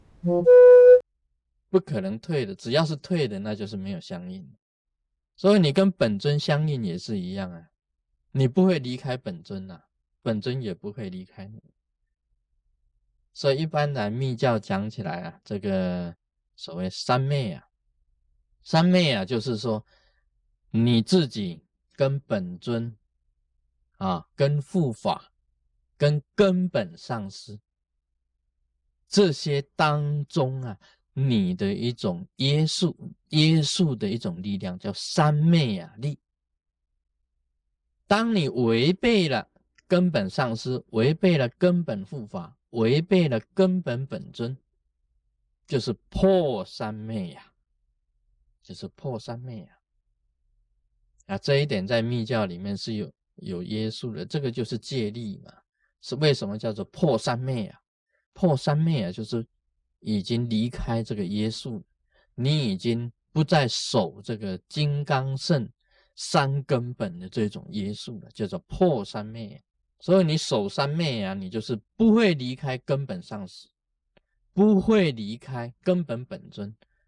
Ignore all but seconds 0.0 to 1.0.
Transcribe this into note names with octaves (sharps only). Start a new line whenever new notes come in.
F3
B4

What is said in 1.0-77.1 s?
不可能退的。只要是退的，那就是没有相应。所以你跟本尊相应也是一样啊，你不会离开本尊呐，本尊也不会离开你。所以一般来密教讲起来啊，这个所谓三昧啊，三昧啊，就是说你自己跟本尊啊，跟护法，跟根本上师。这些当中啊，你的一种约束、约束的一种力量，叫三昧啊力。当你违背了根本上师，违背了根本护法，违背了根本本尊，就是破三昧呀，就是破三昧呀。啊，这一点在密教里面是有有约束的，这个就是戒律嘛。是为什么叫做破三昧啊？破三昧啊，就是已经离开这个约束，你已经不再守这个金刚圣三根本的这种约束了，叫做破三昧。所以你守三昧啊，你就是不会离开根本上师，不会离开根本本尊，